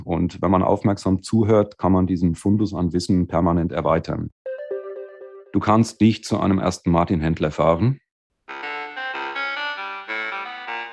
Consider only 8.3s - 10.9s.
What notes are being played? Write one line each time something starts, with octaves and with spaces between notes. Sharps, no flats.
C#2
D3
C4
C#2
C#4
D4
G3
A2
G3
B3
A#2